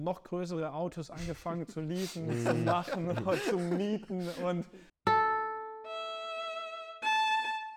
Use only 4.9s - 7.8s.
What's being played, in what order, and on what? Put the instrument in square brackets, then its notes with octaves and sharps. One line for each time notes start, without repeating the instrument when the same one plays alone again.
[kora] A4
[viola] E5
A5